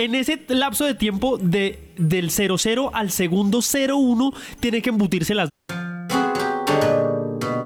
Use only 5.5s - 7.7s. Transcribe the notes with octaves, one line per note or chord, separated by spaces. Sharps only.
F3
B3 C4 F#4 G#4
F#3 G4
D3 G3 D4 D#4 G#4 C#5
A#2
B2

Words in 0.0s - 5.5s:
en ese lapso de tiempo de, del 00 al segundo 01 tiene que embutirse las